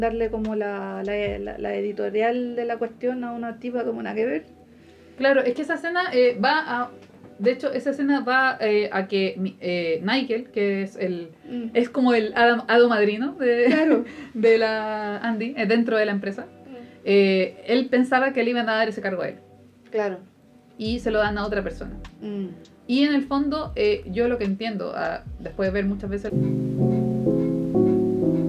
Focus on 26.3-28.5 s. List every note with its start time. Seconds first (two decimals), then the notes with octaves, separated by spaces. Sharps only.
26.31 C3 D#3 G#3 C4 F#4
26.78 C3 F#3 A3 C4 F#4
27.26 E3 C4 E4 G#4
27.74 A2 F#3 C4 D#4 F#4
28.22 E3 C4 D#4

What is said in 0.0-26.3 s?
darle como la, la, la- la editorial de la cuestión a una tipa como una que ver. Claro, es que esa escena eh, va a... De hecho, esa escena va eh, a que eh, Nigel, que es el... Mm. Es como el hado madrino de, Claro. de la Andy, eh, dentro de la empresa. eh, él pensaba que le iban a dar ese cargo a él. Claro. Y se lo dan a otra persona. Mm. Y en el fondo, eh, yo lo que entiendo, ah, después de ver muchas veces